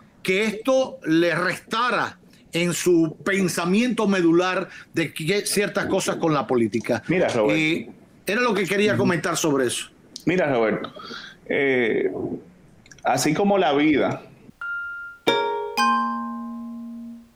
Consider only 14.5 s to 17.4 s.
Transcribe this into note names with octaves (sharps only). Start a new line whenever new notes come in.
F6
G#4 A#4 C#5
A#3 G#5 C6 G6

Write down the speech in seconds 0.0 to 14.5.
que esto le restara en su pensamiento medular de que ciertas cosas con la política. Mira, Roberto. Eh, era lo que quería comentar sobre eso. Mira, Roberto, eh, así como la vida,